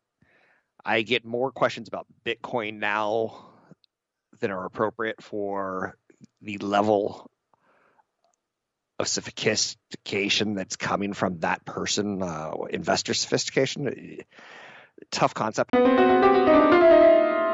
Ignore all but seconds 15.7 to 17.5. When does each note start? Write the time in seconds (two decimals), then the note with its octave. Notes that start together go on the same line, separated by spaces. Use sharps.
15.73 B3
15.85 C4
15.98 F#4
16.09 F#4
16.22 G4
16.34 F#4
16.47 D#4
16.53 D4
16.59 D#4
16.72 F4
16.81 E4
16.91 D#4
17.01 E4